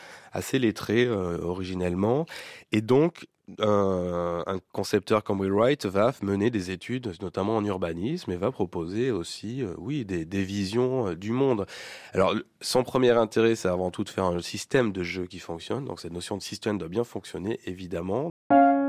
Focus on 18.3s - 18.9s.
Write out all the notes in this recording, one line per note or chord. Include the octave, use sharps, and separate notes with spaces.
C#4 F5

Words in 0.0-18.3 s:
assez lettrés originellement et donc un, un, concepteur comme Will Wright va mener des études, notamment en urbanisme, et va proposer aussi, euh, oui, des, des visions euh, du monde. Alors, son premier intérêt, c'est avant tout de faire un système de jeu qui fonctionne. Donc, cette notion de système doit bien fonctionner, évidemment.